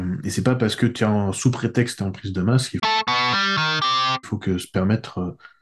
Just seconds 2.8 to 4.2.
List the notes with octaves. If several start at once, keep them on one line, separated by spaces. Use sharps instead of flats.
A3 A4
B2 B3
G3
D#3
C4 G4